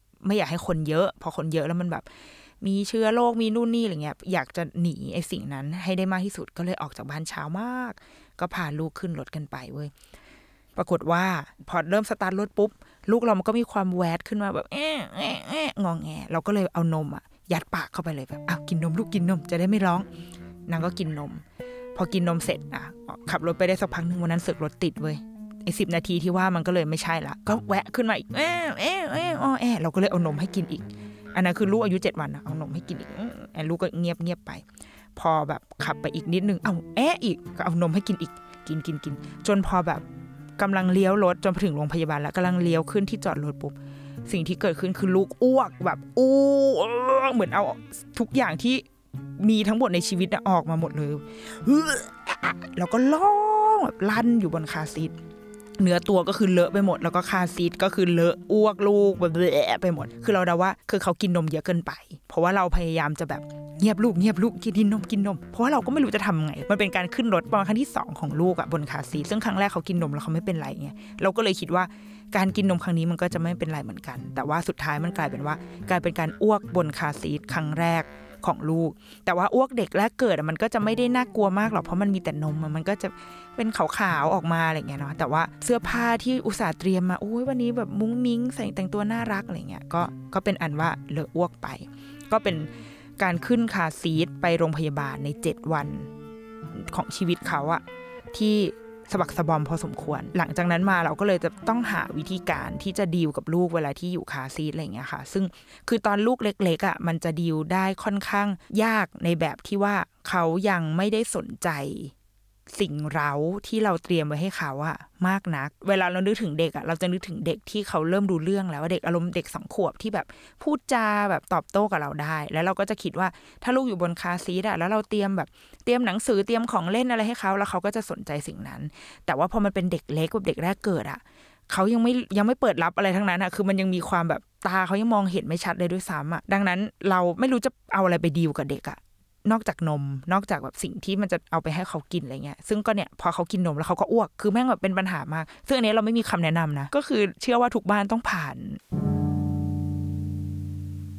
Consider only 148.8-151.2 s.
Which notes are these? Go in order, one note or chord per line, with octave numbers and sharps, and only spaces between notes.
F#2 D3 G#3